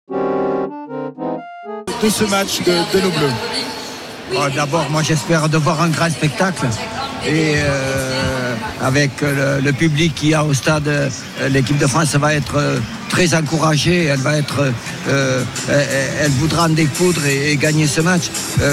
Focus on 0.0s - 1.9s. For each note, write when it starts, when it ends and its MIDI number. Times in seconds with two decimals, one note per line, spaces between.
0.10 0.64 51
0.10 0.64 55
0.10 0.64 60
0.10 0.64 61
0.10 0.64 66
0.10 0.64 67
0.68 0.84 62
0.88 1.07 50
0.88 1.07 60
0.88 1.07 70
1.17 1.35 52
1.17 1.35 56
1.17 1.35 59
1.17 1.35 60
1.17 1.35 63
1.37 1.65 77
1.65 1.80 57
1.65 1.80 68